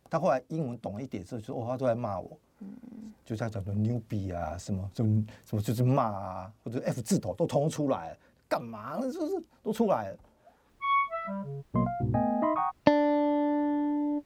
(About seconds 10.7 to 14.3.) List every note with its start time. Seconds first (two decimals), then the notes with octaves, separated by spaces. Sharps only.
10.82 C#6
11.11 E5
11.26 G3
11.43 C#3
11.74 A1 B2 F#3 A#3 D#5 C6
11.86 F5
12.00 C#2 G#2 B2
12.14 A3 B3 D#5 G5 G#5
12.42 D#4 D#5 E5 B5 C6
12.56 F#5 G5 A#5 C#6 D#6
12.87 D4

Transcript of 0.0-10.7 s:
他后来英文懂了一点之后，就哦，他都在骂我。嗯，就在讲的牛逼啊，什么什么什么就是骂啊，或者 F 字头都通出来了，干嘛呢？就是都出来了。